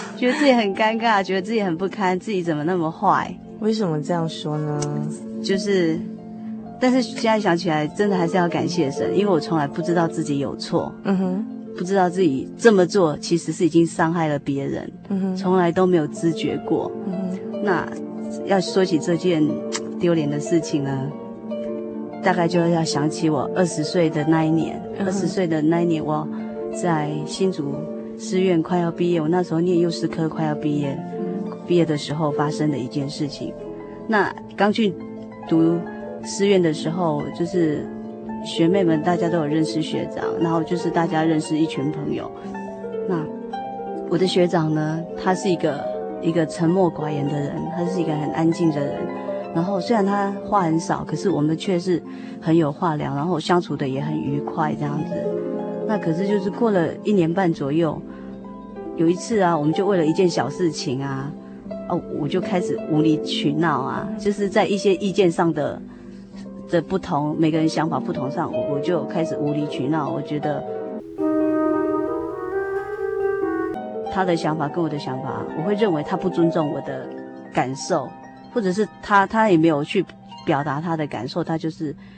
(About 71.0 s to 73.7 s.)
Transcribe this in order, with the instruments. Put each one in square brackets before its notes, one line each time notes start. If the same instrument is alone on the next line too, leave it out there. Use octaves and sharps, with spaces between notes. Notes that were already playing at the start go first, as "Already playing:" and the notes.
Already playing: [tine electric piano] E4 G#4
[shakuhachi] D#4 [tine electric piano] G4
[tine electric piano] F#4
F4
G4
G#4
[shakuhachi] E4 [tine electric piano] A#4
[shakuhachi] F#4
G4
G#4
G#4
[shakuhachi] G4 [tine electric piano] A4
[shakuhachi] G4 [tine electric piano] G#4
[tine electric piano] E4 [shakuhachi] F#4